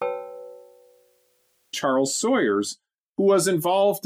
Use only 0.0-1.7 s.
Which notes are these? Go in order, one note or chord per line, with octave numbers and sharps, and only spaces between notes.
F#4 B4 C#5 G5 A5 E6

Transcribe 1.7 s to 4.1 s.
Charles Sawyers, who was involved